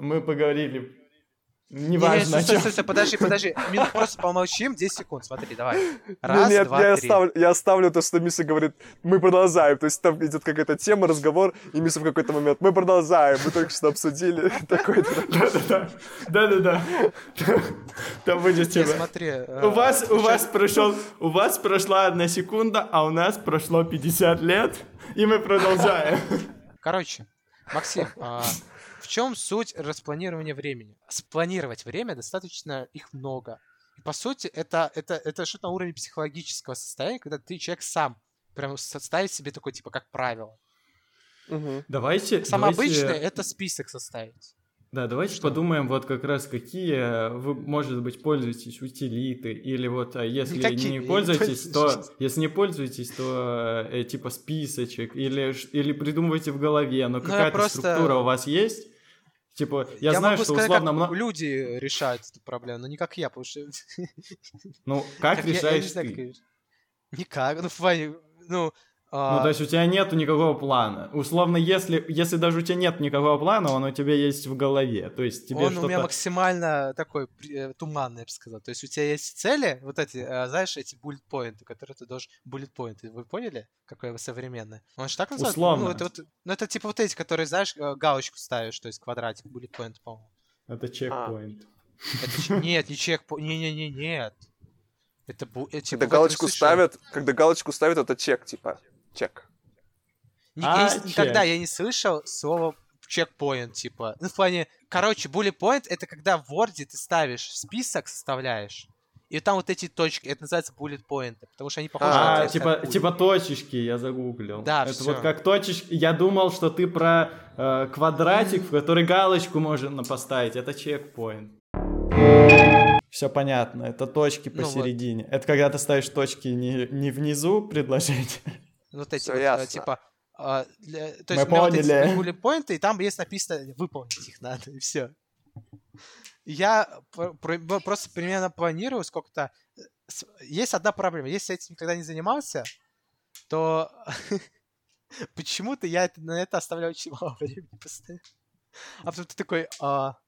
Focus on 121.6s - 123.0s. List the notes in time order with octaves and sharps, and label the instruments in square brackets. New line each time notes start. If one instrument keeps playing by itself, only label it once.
[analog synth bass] D1
[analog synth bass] F2 [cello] A#2 D#3 [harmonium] D3
[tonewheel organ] G#5